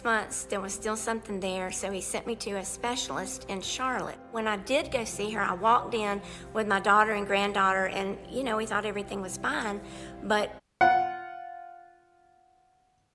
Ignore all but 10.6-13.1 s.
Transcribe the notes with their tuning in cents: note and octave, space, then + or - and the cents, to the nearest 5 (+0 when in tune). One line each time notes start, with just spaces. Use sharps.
F4 +0 F#5 +0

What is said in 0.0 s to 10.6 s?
months, there was still something there, so he sent me to a specialist in Charlotte. When I did go see her, I walked in with my daughter and granddaughter, and you know, we thought everything was fine. But